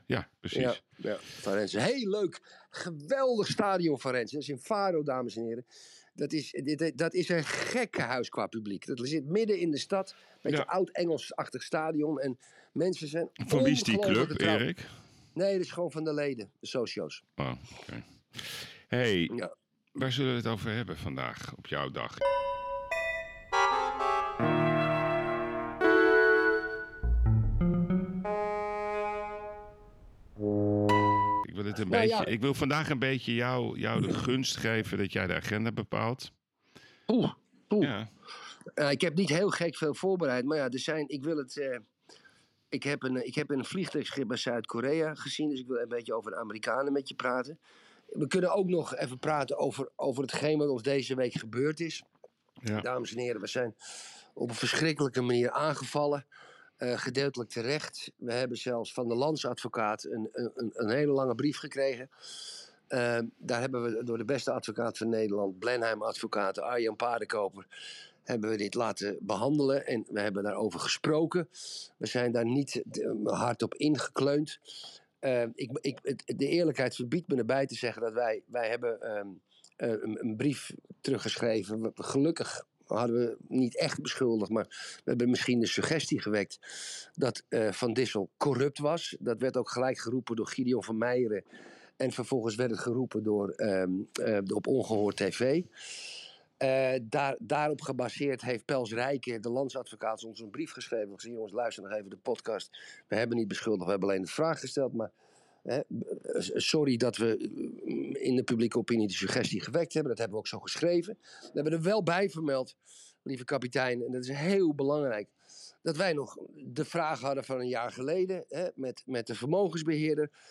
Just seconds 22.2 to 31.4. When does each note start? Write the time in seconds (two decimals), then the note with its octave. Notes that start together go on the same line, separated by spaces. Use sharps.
22.21 C#5 B5
22.91 E5 B6 D#7
23.53 G4 A#4 C#5 G#5 B5
23.72 C4 G#4 A4
23.99 G4 G#4 C#5 E5
24.39 A#2 D#3 E5
25.81 E4 F#4 A4 F#6
27.03 A#1
27.26 A2
27.44 D1
27.61 F3
27.74 F3
27.90 F#3
28.25 G#3
30.39 G#2
30.89 B5